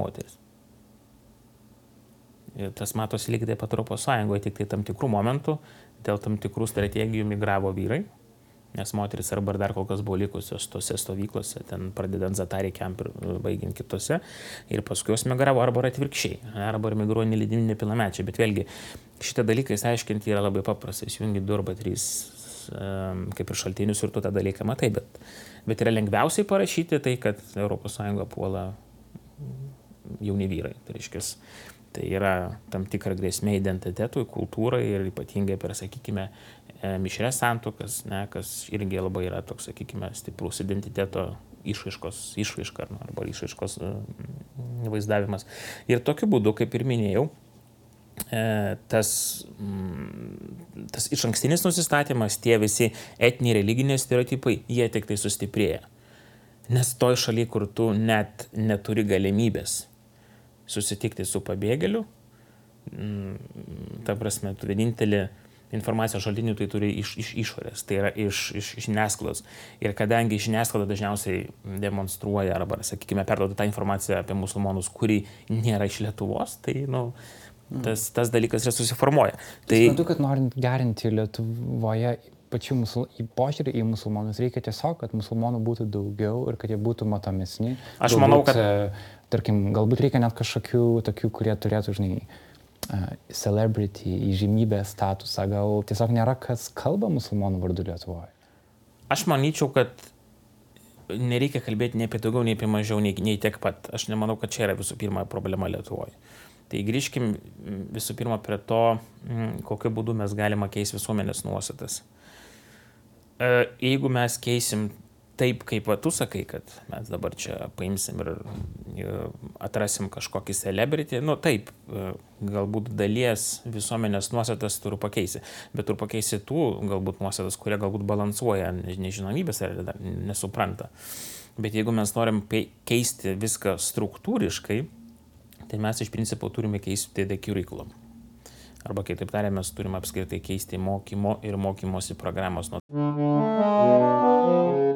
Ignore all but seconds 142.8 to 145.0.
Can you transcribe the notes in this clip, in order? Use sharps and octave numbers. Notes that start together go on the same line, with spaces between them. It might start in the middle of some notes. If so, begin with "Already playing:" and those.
D3
D3
A3
G#3
B2
D4
B3
F3
C#3